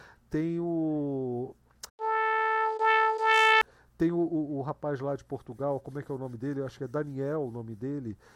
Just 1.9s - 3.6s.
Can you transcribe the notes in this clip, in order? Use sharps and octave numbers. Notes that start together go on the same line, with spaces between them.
A4
A4
A4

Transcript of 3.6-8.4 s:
tem o, o, o, rapaz lá de Portugal, como é que é o nome dele? Eu acho que é Daniel o nome dele,